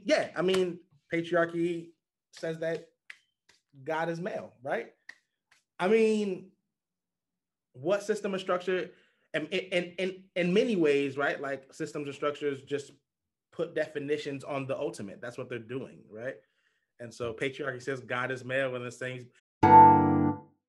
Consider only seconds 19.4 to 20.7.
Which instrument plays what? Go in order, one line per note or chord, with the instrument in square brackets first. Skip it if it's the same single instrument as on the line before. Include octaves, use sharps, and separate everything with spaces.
[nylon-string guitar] G2 D3 A#3 D4 E4 F#5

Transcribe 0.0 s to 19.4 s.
yeah. I mean, patriarchy says that God is male, right? I mean, what system of structure, and in, in, in many ways, right? Like systems and structures just put definitions on the ultimate. That's what they're doing, right? And so patriarchy says God is male in the same